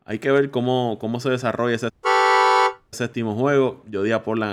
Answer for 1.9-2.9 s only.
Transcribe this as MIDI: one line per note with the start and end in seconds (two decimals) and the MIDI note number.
2.05 2.66 67
2.05 2.66 69
2.05 2.66 71
2.05 2.66 83
2.05 2.66 85
2.05 2.66 89